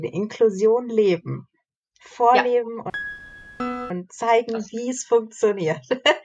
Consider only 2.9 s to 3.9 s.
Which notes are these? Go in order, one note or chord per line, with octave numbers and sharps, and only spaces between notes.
G#6
B3 E6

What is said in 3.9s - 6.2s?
und zeigen, wie es funktioniert.